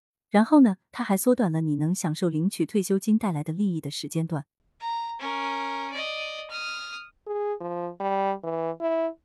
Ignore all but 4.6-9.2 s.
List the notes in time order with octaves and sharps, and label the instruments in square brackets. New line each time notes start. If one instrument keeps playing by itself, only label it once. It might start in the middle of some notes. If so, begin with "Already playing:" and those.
[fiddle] A#5
C#4 A#4
D5 D#5
D#6 F6
[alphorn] G#4
F3
G3
E3
E4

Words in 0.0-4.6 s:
然后呢，它还缩短了你能享受领取退休金带来的利益的时间段。